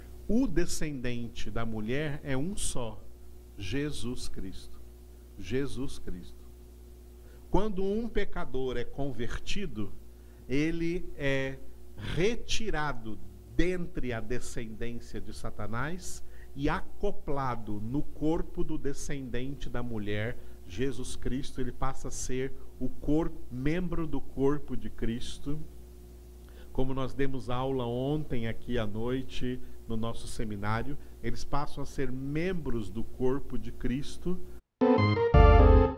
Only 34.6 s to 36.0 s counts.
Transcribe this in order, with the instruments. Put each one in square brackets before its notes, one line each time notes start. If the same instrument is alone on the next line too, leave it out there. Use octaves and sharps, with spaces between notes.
[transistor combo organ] B3 C4 A4
G#2 C6
A#4
[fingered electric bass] F#1 D2 D3 [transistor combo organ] A4 D5 F5
[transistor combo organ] C4 G#4 A4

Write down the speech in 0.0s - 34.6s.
O descendente da mulher é um só, Jesus Cristo. Jesus Cristo. Quando um pecador é convertido, ele é retirado dentre a descendência de Satanás e acoplado no corpo do descendente da mulher, Jesus Cristo, ele passa a ser o corpo, membro do corpo de Cristo. Como nós demos aula ontem aqui à noite no nosso seminário, eles passam a ser membros do corpo de Cristo,